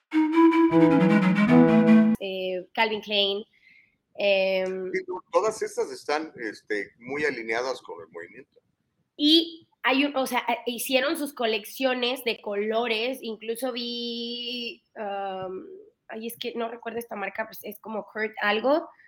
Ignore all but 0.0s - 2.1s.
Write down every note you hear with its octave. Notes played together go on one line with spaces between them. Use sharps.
D#4
E4
E4
E3 E4
D#4
C#4
F#3
G#3
F#3
G#3
E3 B3
A3
A3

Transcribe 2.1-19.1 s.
eh, Calvin Klein, Em, todas estas están este, muy alineadas con el movimiento. Y hay un, o sea, eh, hicieron sus colecciones de colores, incluso vi, um, ay, es que no recuerdo esta marca, pues es como Kurt algo,